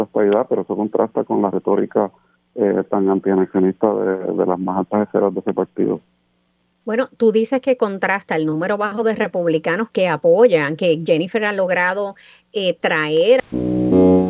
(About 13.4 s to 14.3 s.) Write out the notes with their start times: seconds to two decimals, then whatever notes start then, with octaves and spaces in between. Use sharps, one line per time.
13.52 B1
13.91 F#2